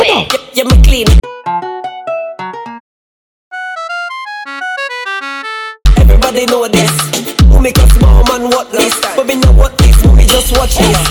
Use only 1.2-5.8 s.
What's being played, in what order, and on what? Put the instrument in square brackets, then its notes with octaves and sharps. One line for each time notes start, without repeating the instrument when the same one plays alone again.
[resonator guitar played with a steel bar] B4
F3
F#4
F#5
E5
F#3
A#4
A#3
[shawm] F#5
E5
F5
C6
G#5
C#4
F#5
C#5
B4
G4
C#4
A4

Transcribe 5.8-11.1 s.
everybody know this. Who make a small man what this? But me know what this, but me just watch this.